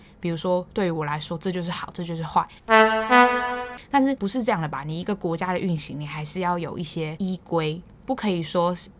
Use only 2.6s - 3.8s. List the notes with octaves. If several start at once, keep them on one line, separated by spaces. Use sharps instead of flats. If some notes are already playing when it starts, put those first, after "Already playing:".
A3
B3